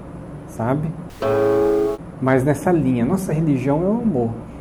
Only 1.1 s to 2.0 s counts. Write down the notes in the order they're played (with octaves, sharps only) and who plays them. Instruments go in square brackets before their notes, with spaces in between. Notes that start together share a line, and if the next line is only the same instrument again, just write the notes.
[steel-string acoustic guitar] A2 [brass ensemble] C#4 G#4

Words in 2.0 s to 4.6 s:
Mas nessa linha, nossa religião é o amor.